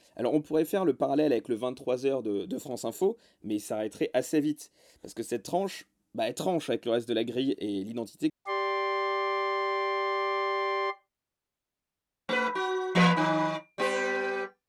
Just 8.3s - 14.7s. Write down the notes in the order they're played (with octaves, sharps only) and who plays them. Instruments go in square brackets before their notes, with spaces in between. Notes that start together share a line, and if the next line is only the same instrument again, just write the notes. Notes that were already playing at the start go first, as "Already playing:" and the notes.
[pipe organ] G4 D5 C6
[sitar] A3 B4
F#4
E3 A#3 B4
D#3 D#4
G3 B3 G4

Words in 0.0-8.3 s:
Alors on pourrait faire le parallèle avec le 23h de, France Info, mais il s'arrêterait assez vite. Parce que cette tranche, bah, elle tranche avec le reste de la grille et l'identité